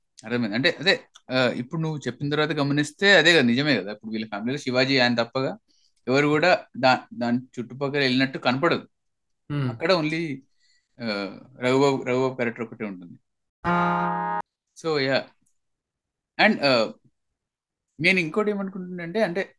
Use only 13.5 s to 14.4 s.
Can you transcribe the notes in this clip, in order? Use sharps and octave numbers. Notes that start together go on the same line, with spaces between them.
F3 G#3 D#4 G#4